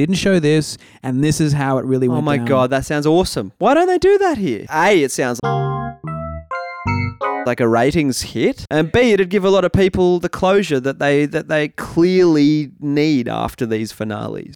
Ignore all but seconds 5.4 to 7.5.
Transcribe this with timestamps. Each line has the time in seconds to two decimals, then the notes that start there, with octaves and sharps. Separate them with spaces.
5.43 C#2 A#3 G4 F5 C6 G#6
6.04 D#2 E5
6.51 C5 F5 C7
6.86 G1 B2 A#4 E6 C7 C#7
7.21 C#4 G#4 C5 D#5 F#5 B5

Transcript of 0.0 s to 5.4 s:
didn't show this, and this is how it really went Oh my down. god, that sounds awesome. Why don't they do that here? A, it sounds